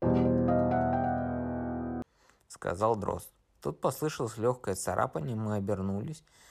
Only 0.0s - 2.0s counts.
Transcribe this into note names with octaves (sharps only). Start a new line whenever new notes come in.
E2 B2 G3 C5
C5
D#5 F5
E5 F#5
G5
F#5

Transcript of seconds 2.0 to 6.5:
сказал Дрозд. Тут послышалось легкое царапание, мы обернулись.